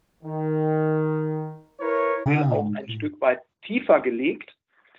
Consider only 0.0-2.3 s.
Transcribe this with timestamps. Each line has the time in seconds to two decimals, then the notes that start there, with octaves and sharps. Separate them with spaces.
0.23 D#3
1.80 E4 A#4 B4 C#5